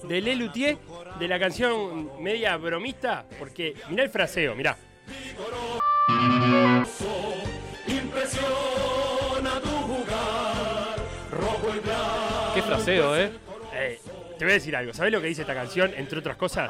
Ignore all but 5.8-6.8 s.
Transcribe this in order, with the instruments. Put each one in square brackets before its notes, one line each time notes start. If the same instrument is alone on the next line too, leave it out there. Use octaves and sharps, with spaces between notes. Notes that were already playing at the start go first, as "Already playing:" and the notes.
Already playing: [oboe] D5
[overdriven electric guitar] A#2
B2
B2
B2
[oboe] C#5
B4